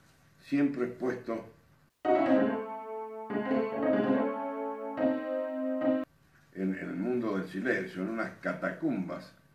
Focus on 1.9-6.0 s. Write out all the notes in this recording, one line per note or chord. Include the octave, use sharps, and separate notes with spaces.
D#4 F#4
C#4 E4
C4 D#4
G#3 C4
A3
G#3
C4
A3
A3 C#4
C4 D#4
G#3
G#3 C4
A3 C#4
C4 D#4
C4 D#4